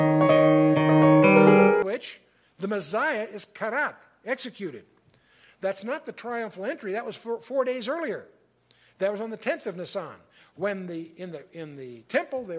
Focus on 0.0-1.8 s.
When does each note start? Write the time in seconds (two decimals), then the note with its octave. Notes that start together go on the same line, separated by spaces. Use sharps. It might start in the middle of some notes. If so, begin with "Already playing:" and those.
Already playing: D#3 C#5 D#5
0.21 C#5
0.29 D#3 D#5
0.77 D#3 C#5
0.89 D#5
1.02 C#5
1.23 G3 B4
1.36 A#4
1.47 G#4
1.59 A#4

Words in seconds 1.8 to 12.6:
which the Messiah is cut karat, executed. That's not the triumphal entry, that was four, four days earlier. That was on the 10th of Nisan. When the, in, the, in the temple they